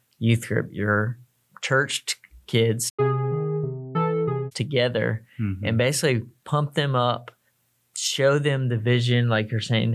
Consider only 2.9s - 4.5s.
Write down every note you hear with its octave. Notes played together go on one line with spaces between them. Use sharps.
C3 G#4
D#3
C3
E3 A4
C3 G#4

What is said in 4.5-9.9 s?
together Mhm. and basically pump them up, show them the vision, like you're saying,